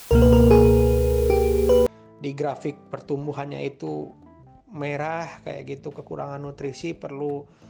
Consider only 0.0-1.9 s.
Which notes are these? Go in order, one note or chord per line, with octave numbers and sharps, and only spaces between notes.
C#2 B2 A#3 A#4
B4
A#4
G#4
G4
B4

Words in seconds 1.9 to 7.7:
di grafik pertumbuhannya itu merah kayak gitu. Kekurangan nutrisi perlu